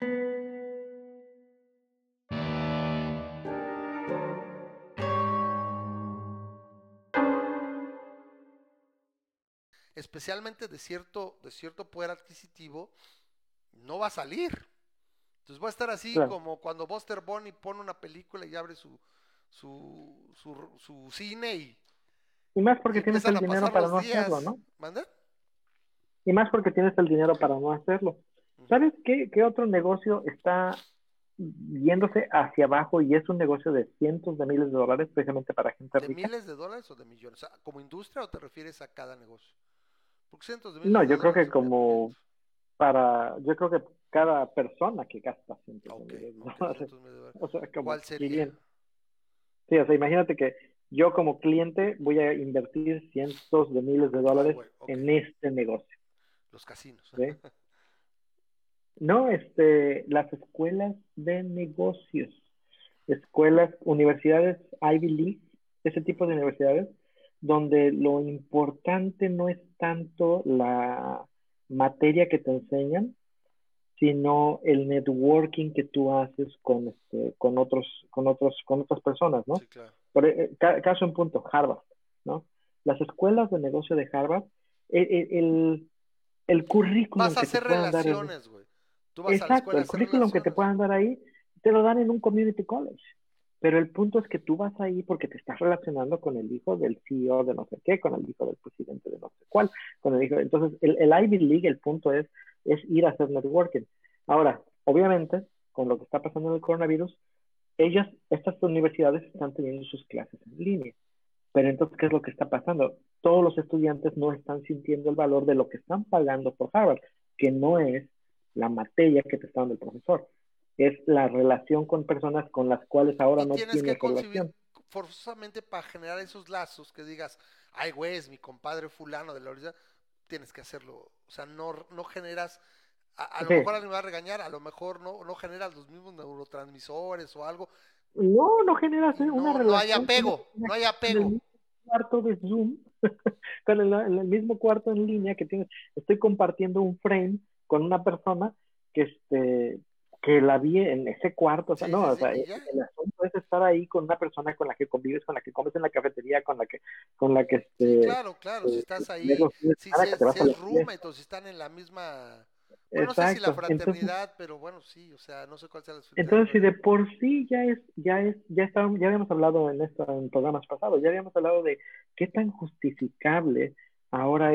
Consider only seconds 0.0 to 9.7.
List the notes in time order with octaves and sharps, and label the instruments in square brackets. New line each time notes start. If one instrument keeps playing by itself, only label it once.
[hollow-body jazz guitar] B3
[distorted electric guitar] D#2 [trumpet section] B4 D5 E5
[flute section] D4 D#4 A#4 [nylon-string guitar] G4 G5 G#5
[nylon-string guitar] D#3 F#3 C5
[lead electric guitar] G#2 [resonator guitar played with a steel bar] G3 G4 C#5
[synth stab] C#4 D4 G#4 B4 C5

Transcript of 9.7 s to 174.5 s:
especialmente de cierto, de cierto poder adquisitivo, no va a salir. Entonces va a estar así como cuando Buster Bonnie pone una película y abre su, su, su, su cine y y más porque tienes el dinero para no hacerlo, ¿no? Y más porque tienes el dinero para no hacerlo. ¿Sabes qué, qué otro negocio está yéndose hacia abajo y es un negocio de cientos de miles de dólares precisamente para gente ¿De miles de dólares o de millones? ¿Como industria o te refieres a cada negocio? Porque cientos de miles no, yo creo que como para, yo creo que cada persona que gasta cientos de miles de dólares. O sea, ¿Cuál sería? Sí, o sea, imagínate que yo como cliente voy a invertir cientos de miles de dólares en este negocio. Los casinos. No, este, las escuelas de negocios, escuelas, universidades Ivy League, ese tipo de universidades, donde lo importante no es tanto la materia que te enseñan, sino el networking que tú haces con este, con otros con otros con otras personas no por eh, caso en punto Harvard no las escuelas de negocio de Harvard el, el, el currículum vas a hacer relaciones güey exacto el currículum que te puedan dar ahí te lo dan en un community college pero el punto es que tú vas ahí porque te estás relacionando con el hijo del CEO de no sé qué, con el hijo del presidente de no sé cuál, con el hijo. Entonces, el, el Ivy League, el punto es es ir a hacer networking. Ahora, obviamente, con lo que está pasando en el coronavirus, ellas, estas universidades están teniendo sus clases en línea. Pero entonces, ¿qué es lo que está pasando? Todos los estudiantes no están sintiendo el valor de lo que están pagando por Harvard, que no es la materia que te está dando el profesor, es la relación con personas con las cuales ahora no tienes que relación. Forzosamente para generar esos lazos que digas, ay, güey, es mi compadre fulano de la universidad, tienes que hacerlo. O sea, no, no generas, a, lo mejor alguien va a regañar, a lo mejor no, no generas los mismos neurotransmisores o algo. No, no generas eh, una relación. No hay apego, no hay apego. En el cuarto de Zoom, con el, el, mismo cuarto en línea que tienes, estoy compartiendo un frame con una persona que este que la vi en ese cuarto, o sea, no, o sea, el, asunto es estar ahí con una persona con la que convives, con la que comes en la cafetería, con la que, con la que este, claro, claro, si estás ahí, si, si, es roommate o si están en la misma, no sé si la fraternidad, pero bueno, sí, o sea, no sé cuál sea la Entonces, si de por sí ya es, ya es, ya estábamos, ya habíamos hablado en esto en programas pasados, ya habíamos hablado de qué tan justificable ahora